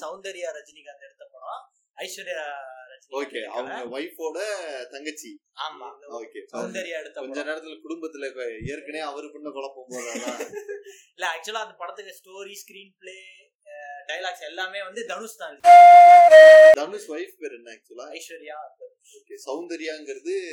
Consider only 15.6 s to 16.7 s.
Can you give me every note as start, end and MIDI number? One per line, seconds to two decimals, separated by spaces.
15.66 16.28 77
16.30 16.71 75